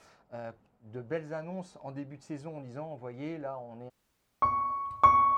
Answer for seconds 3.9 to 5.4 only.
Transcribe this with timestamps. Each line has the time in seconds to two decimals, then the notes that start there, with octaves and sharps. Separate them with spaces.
4.42 C#6
5.03 C#6